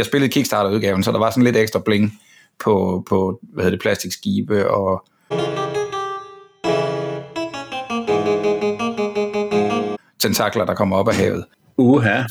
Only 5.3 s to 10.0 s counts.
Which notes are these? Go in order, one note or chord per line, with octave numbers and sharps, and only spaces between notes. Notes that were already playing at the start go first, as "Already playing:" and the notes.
Already playing: F2 C#3 E3
F4
G4
G#4
G4
F2 C#3 E3 E4
E4
C#4
C4
A#3
G#2 E3 G#3
G#3
G#3
G#3
A#3
G#3
G#3
G#3
G#2 F3 G#3
A#3